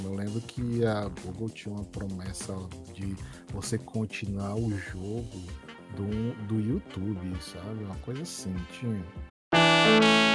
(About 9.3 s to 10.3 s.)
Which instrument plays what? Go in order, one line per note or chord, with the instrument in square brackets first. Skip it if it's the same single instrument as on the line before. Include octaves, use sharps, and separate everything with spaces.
[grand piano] E3 [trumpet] D4
[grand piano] A3
[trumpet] C#4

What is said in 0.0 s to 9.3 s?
mas Eu lembro que a Google tinha uma promessa de você continuar o jogo do, do YouTube, sabe? Uma coisa assim, tinha.